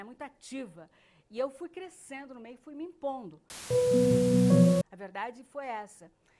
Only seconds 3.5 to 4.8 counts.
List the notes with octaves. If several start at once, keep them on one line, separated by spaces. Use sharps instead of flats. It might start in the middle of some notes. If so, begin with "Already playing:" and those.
B2 B4
F#3 B3
B2
F#3 B3
F3 C#5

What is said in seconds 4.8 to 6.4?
A verdade foi essa.